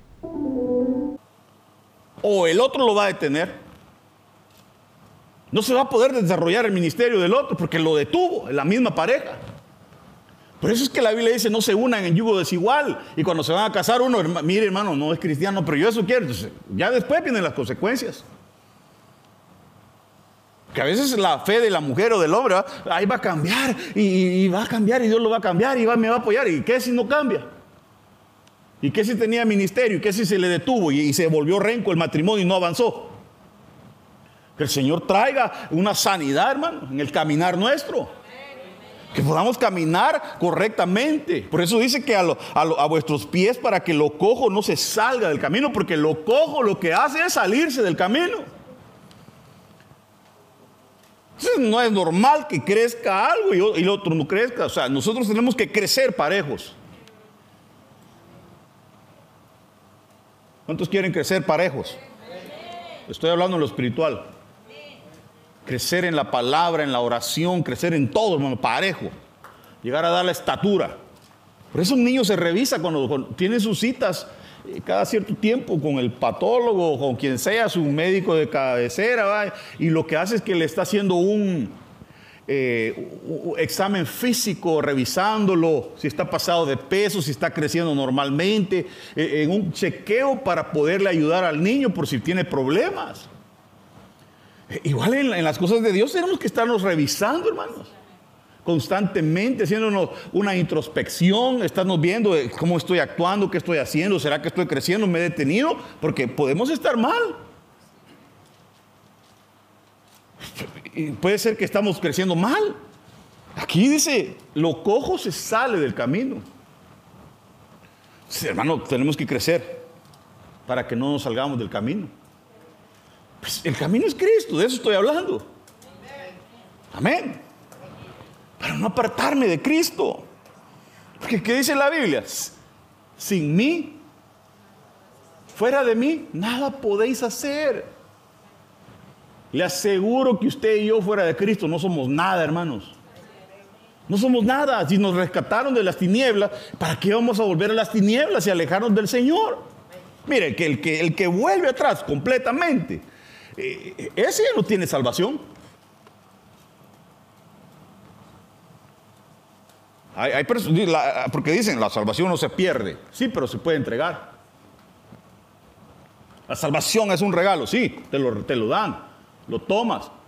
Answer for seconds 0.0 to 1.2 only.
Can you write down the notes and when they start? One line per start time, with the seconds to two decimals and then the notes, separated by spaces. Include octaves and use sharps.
0.23 E4
0.34 D4
0.45 C4
0.55 B3
0.66 B3
0.80 C4
0.94 D4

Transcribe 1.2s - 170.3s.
o el otro lo va a detener. No se va a poder desarrollar el ministerio del otro porque lo detuvo la misma pareja. Por eso es que la Biblia dice no se unan en yugo desigual. Y cuando se van a casar uno, mire hermano, no es cristiano, pero yo eso quiero. ya después vienen las consecuencias. Que a veces la fe de la mujer o del hombre, ahí va a cambiar y, va a cambiar y Dios lo va a cambiar y va, me va a apoyar. ¿Y qué si no cambia? ¿Y qué si tenía ministerio? ¿Y qué si se le detuvo y, y se volvió renco el matrimonio y no avanzó? Que el Señor traiga una sanidad, hermano, en el caminar nuestro. Que podamos caminar correctamente. Por eso dice que a, a, vuestros pies para que lo cojo no se salga del camino, porque lo cojo lo que hace es salirse del camino. Entonces no es normal que crezca algo y, y el otro no crezca. O sea, nosotros tenemos que crecer parejos. ¿Cuántos quieren crecer parejos? Estoy hablando en lo espiritual crecer en la palabra, en la oración, crecer en todo, hermano, parejo. Llegar a dar la estatura. Por eso un niño se revisa cuando, tiene sus citas eh, cada cierto tiempo con el patólogo, con quien sea, su médico de cabecera, y lo que hace es que le está haciendo un, eh, examen físico, revisándolo, si está pasado de peso, si está creciendo normalmente, eh, en un chequeo para poderle ayudar al niño por si tiene problemas. Igual en, las cosas de Dios tenemos que estarnos revisando, hermanos constantemente haciéndonos una introspección, estarnos viendo cómo estoy actuando, qué estoy haciendo, será que estoy creciendo, me he detenido, porque podemos estar mal. Puede ser que estamos creciendo mal. Aquí dice, lo cojo se sale del camino. hermano, tenemos que crecer para que no nos salgamos del camino. Pues, el camino es Cristo, de eso estoy hablando. Amén. Para no apartarme de Cristo. Porque ¿qué dice la Biblia? Sin mí, fuera de mí, nada podéis hacer. Le aseguro que usted y yo fuera de Cristo no somos nada, hermanos. No somos nada. Si nos rescataron de las tinieblas, ¿para qué vamos a volver a las tinieblas y alejarnos del Señor? Mire, que el que, el que vuelve atrás completamente, eh, ese ya no tiene salvación. Hay, porque dicen, la salvación no se pierde. Sí, pero se puede entregar. La salvación es un regalo, sí, te lo, te lo dan, lo tomas.